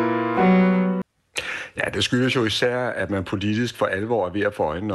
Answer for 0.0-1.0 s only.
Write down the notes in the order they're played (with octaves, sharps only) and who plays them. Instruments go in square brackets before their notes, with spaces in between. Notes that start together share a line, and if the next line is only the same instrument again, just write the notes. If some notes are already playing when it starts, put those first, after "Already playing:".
Already playing: [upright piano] A#2 A#3 E4 B4
[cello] F#3 [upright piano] G3 B3 F#4